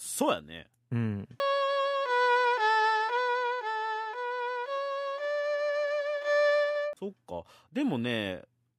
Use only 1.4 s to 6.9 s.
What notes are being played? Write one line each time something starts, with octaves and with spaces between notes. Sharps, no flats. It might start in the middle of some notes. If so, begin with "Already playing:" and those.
Already playing: C#5
B4
A4
B4
A4
B4
C#5
D5
D5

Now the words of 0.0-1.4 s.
そうやね。うん。